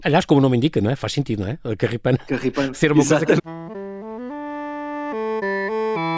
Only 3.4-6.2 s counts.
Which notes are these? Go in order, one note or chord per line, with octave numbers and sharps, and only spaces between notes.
E3
A3
G3
A3
B3
D4
A3
G3
A3
E3